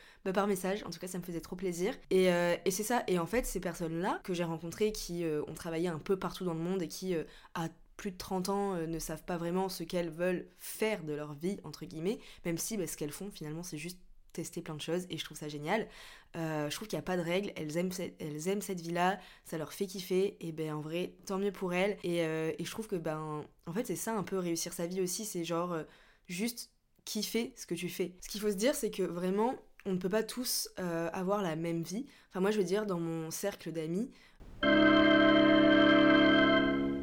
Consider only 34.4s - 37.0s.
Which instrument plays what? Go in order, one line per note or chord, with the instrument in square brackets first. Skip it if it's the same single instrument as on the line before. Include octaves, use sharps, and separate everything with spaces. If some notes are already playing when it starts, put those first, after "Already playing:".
[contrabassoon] C#2 [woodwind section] D#4 D5 [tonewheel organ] E5 C6 G6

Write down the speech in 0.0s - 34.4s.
bah, par message. En tout cas ça me faisait trop plaisir. Et, et c'est ça. Et en fait ces personnes là que j'ai rencontrées qui ont travaillé un peu partout dans le monde et qui à plus de 30 ans ne savent pas vraiment ce qu'elles veulent faire de leur vie, entre guillemets, même si bah, ce qu'elles font finalement c'est juste tester plein de choses et je trouve ça génial. Euh, je trouve qu'il n'y a pas de règles, elles aiment, cette, elles aiment cette vie-là, ça leur fait kiffer et ben en vrai, tant mieux pour elles. Et, euh, je trouve que ben en fait c'est ça un peu réussir sa vie aussi, c'est genre euh, juste kiffer ce que tu fais. Ce qu'il faut se dire c'est que vraiment on ne peut pas tous avoir la même vie. Enfin moi je veux dire dans mon cercle d'amis,